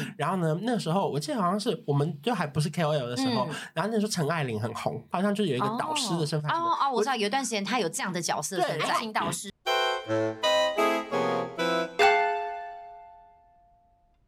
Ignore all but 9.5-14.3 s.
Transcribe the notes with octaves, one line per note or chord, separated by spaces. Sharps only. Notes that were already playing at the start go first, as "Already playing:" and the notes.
F#4 A4 B4 C5 E5 G5
A2
C4 D#5 B5
A3 C4 E4 G#4
C3 F3 A#3 B3 G#4 C#5
F3 C4 E4 B4 E5
G#4 F5 G5 A5 F#6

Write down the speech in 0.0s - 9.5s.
然后呢，那时候我记得好像是我们就还不是 KOL 的时候，然后那时候。陈爱玲很红，好像就是有一个导师的身份。哦哦，我知道有一段时间他有这样的角色，对，爱情导师。